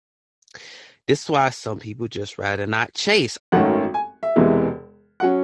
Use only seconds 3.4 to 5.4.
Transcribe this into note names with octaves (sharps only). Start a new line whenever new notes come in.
G#1 F#2 D#3 A3 C#4 F#5
G#5
E5
E1 E2 C3 E3 G#3
F#3 C#4 F#5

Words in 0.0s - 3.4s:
This is why some people just rather not chase.